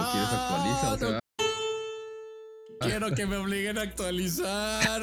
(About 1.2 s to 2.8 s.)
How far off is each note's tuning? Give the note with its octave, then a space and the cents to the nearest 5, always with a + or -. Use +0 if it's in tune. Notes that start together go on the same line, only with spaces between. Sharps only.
A4 +0 A5 +0